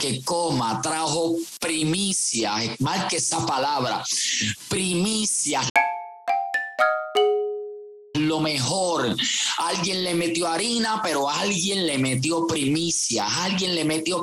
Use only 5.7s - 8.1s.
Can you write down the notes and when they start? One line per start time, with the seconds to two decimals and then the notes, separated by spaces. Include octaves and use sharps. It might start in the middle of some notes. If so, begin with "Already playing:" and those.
5.76 F5 G#5 A5 G#6 C#7 D7
6.28 F5 G5
6.54 A6
6.79 D#5 F#5 D#6 F6 G#6
7.15 G#4 F#5 F#7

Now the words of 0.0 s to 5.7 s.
que coma. Trajo primicia, que esa palabra, primicias,